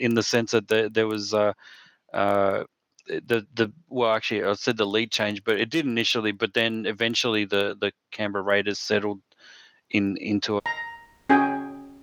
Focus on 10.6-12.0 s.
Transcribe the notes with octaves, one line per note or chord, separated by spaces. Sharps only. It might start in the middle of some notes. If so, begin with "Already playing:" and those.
A#5
C#4 F#4 G#4 G5 G#5